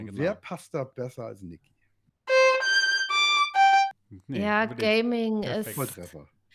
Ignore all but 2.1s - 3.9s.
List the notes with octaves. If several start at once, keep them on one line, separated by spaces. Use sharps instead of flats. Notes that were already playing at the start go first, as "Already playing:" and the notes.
C5
G6
D6
G5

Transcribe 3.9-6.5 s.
Nee, ja, Gaming ist. Volltreffer.